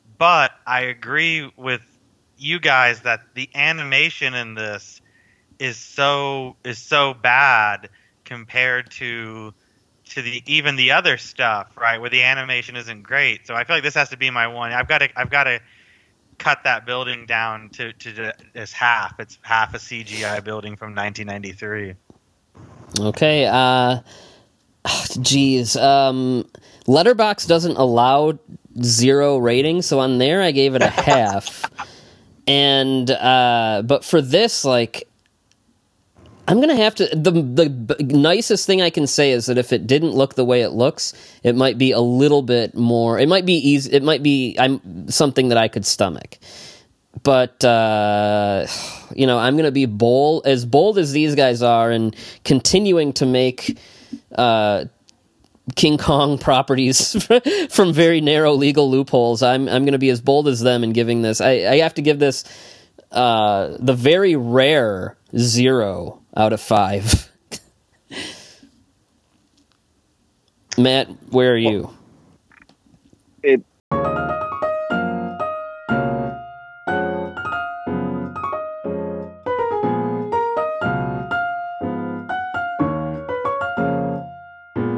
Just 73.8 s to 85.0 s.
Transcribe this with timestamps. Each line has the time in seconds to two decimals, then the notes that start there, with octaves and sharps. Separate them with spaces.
73.91 D#2 C#3 F3 A#3 C#5 C#6
74.04 D#5 D#6
74.16 F5 F6
74.29 D#5 D#6
74.41 D#6
74.52 C#6
74.62 D#5 D#6
74.90 F#2 F3 A#3 F5 F6
75.40 D#5 D#6
75.89 C#2 B2 A#3 C#4 F5 F6
76.87 F2 F3 G#3 C#4 F#5 F#6
77.37 F6
77.45 D#6
77.52 F5 F6
77.87 F#2 C#3 F3 B3
78.36 D#6
78.44 C#6
78.52 D#5 D#6
78.84 F2 F3 G#3 C#4
79.46 B4 B5
79.59 A#4 A#5
79.71 G#4 G#5
79.83 A#2 F3 G#3 B3 G#4 G#5
80.32 A#4 A#5
80.57 D#5 D#6
80.81 C#2 B2 F#3 F5 F6
81.31 F5 F6
81.81 G#2 F3 B3
82.29 F#5 F#6
82.54 F5 F6
82.79 D#2 D#3 A#3 C#5 C#6
83.29 B4 B5
83.44 C#5 C#6
83.61 F5 F6
83.77 F2 C#3 F3 A#3 C#4 F5 F6
84.76 A#2 G#3 B3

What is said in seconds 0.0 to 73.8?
But I agree with you guys that the animation in this is so is so bad compared to to the even the other stuff, right? Where the animation isn't great. So I feel like this has to be my one. I've got to I've got to cut that building down to to as half. It's half a CGI building from 1993. Okay. Uh, geez. Um, Letterboxd doesn't allow zero rating, so on there I gave it a half. and uh, but for this, like I'm gonna have to. The the nicest thing I can say is that if it didn't look the way it looks, it might be a little bit more. It might be easy. It might be I'm something that I could stomach. But uh, you know, I'm gonna be bold as bold as these guys are, and continuing to make uh, King Kong properties from very narrow legal loopholes. I'm I'm gonna be as bold as them in giving this. I, I have to give this uh, the very rare zero out of five. Matt, where are you? It